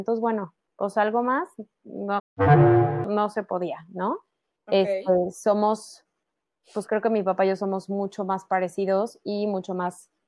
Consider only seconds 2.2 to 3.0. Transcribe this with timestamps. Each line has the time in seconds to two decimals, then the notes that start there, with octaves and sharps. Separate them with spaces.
2.39 G2
2.47 D3
2.55 A#2